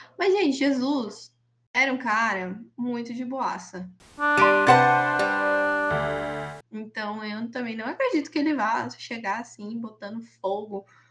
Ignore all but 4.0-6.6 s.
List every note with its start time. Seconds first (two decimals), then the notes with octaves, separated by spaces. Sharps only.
4.20 D4
4.37 G3 C6 D7 D#7
4.67 C3 D4 B4 C5 F#5 A5 A6
5.19 G3
5.90 D2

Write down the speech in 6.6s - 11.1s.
Então, eu também não acredito que ele vá chegar assim, botando fogo